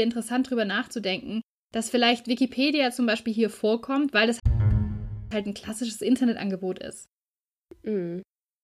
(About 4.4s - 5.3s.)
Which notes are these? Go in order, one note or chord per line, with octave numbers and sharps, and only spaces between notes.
A#2
G#2
G#2